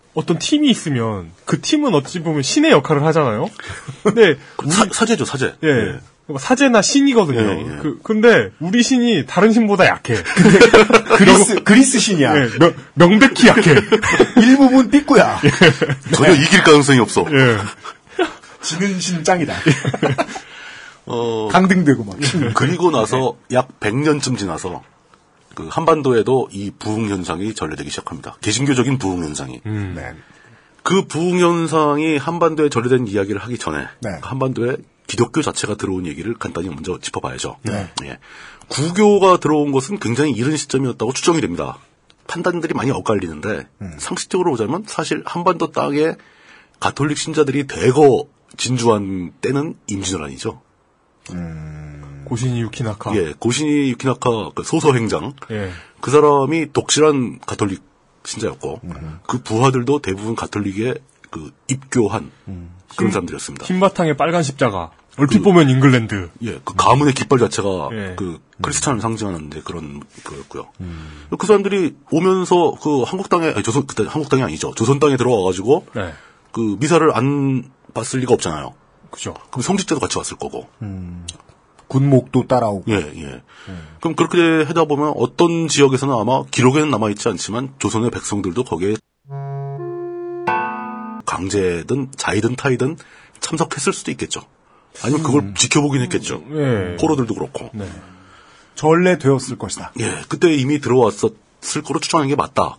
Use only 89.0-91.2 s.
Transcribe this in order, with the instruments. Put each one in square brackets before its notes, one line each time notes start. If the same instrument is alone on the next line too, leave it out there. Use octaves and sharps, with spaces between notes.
[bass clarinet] C#3
F4
[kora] A3 B3